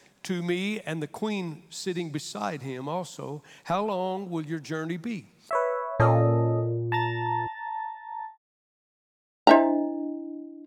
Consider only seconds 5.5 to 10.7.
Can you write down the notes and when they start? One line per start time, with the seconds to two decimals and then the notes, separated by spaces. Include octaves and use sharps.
5.51 B4 C#5 E5
6.00 A#2 C#4 A4 D#5
6.92 A5 A#5 A6
9.47 D4 E4 C5 D#5 E5 A#5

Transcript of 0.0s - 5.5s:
to me, and the queen sitting beside him also, How long will your journey be?